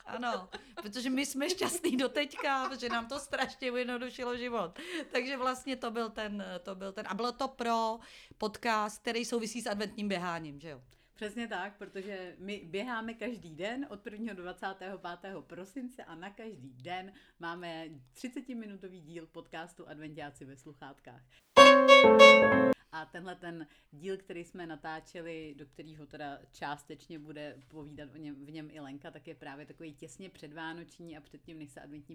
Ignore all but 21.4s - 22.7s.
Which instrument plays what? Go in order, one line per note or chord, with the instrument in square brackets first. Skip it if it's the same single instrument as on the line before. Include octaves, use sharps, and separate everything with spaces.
[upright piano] C4 C5 [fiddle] C#5
[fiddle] C#5
[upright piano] A3 A4
[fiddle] C#5
[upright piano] C#5
C4 C5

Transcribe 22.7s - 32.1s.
A tenhle ten díl, který jsme natáčeli, do kterého teda částečně bude povídat o něm, v něm i Lenka, tak je právě takový těsně předvánoční a předtím, než se adventní